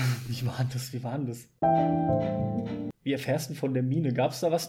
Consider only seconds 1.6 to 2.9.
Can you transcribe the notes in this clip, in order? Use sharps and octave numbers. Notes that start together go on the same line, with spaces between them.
E3 E5 G5
D4
E3
A2 C5 E5
G3
A2
A#3
D4